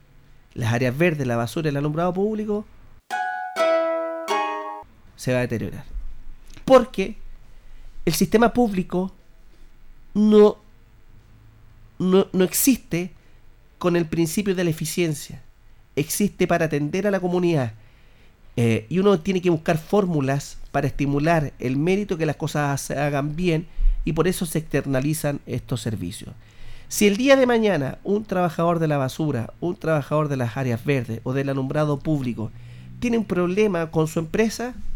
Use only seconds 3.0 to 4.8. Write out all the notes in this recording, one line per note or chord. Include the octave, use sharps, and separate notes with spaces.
F#5 G#5
E4 B4 E5 F#5
D#4 G#4 A#5 C#6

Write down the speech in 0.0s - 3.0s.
las áreas verdes, la basura, el alumbrado público,